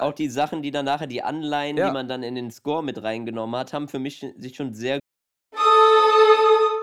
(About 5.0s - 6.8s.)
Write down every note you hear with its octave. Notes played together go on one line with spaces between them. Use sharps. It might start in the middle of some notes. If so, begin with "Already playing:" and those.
A4 D#6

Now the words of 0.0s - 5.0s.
Auch die Sachen, die dann nachher, die Anleihen, ja. die man dann in den Score mit reingenommen hat, haben für mich sich schon sehr